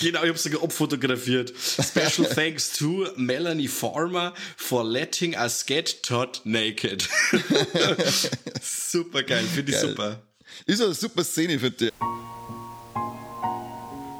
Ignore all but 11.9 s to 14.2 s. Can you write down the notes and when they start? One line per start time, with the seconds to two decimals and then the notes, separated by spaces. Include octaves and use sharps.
12.01 A#2 A#5 C#6
12.49 A#2
12.95 A#2 G#5 C6
13.42 A#2 F#5 A#5
13.90 C#3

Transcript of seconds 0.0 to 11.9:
Genau, ich habe sogar abfotografiert. Special thanks to Melanie Farmer for letting us get Todd naked. super geil, finde ich super. Ist eine super Szene, finde ich.